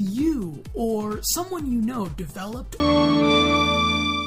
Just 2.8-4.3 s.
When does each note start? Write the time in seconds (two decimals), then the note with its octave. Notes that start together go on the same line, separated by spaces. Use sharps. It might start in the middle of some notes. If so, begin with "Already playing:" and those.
Already playing: E2 D3 A3 D4 C#6
3.24 D6
3.52 D6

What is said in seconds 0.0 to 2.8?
you or someone you know developed